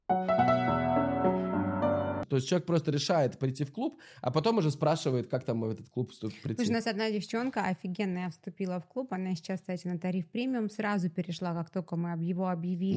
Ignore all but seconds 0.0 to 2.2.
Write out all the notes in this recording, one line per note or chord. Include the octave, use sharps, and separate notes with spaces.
F#3 F#5
E5
B2 F#5
E5
E2
C#4
F#3
G2
G1 D5